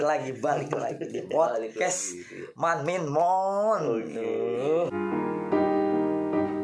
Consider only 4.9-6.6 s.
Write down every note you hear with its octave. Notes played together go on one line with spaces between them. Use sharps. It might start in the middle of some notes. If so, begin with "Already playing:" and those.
Already playing: G2 F4 G#4
D#3 A#3
G2 D#4 G4
D#3 A#3
G2 D#4 G4